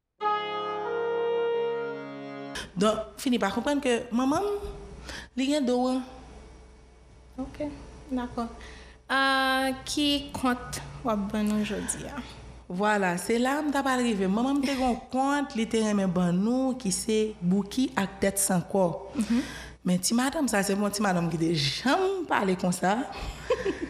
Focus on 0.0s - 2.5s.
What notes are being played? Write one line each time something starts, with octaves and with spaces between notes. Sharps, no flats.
G#2 F3 G#3 G#4
A#4
C#3 G#3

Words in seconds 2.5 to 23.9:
Donc, fini par comprendre que maman, il gagne dos. Ok, d'accord. Euh, qui compte? Ou bon aujourd'hui? Voilà, se la m tap alrive. Maman m te kon kont li te reme ban nou ki se bouki ak tet san kor. Mm -hmm. Men ti madame sa se bon ti madame ki de jam pale kon sa.